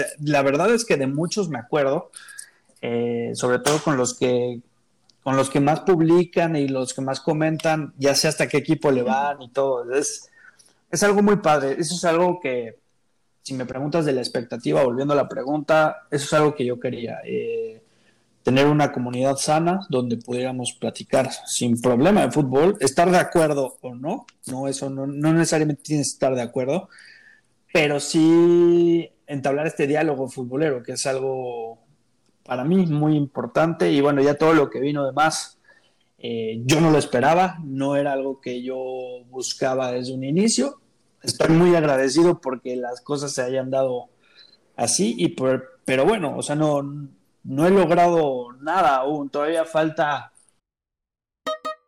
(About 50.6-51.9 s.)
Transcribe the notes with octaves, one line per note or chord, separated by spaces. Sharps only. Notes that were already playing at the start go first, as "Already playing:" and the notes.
D#5
D#5